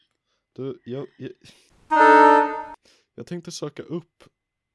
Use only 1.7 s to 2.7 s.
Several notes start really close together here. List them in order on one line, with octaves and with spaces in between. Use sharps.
D#4 D4 A4